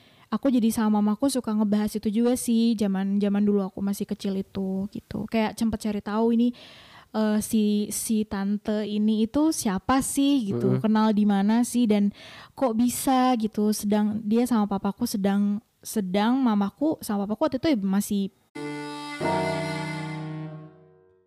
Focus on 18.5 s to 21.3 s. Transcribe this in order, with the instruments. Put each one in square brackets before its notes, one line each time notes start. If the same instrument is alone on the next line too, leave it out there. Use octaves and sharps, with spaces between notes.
[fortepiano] D3 [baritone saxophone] D4
[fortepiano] F#2 F#3 [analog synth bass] D#3 [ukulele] D#5 E5 A#5